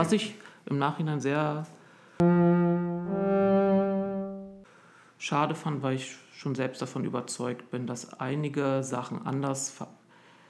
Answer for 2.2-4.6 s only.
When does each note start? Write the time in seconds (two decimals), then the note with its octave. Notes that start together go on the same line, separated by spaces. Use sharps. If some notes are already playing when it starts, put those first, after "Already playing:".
Already playing: F3
3.08 G3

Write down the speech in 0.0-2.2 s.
Was ich im Nachhinein sehr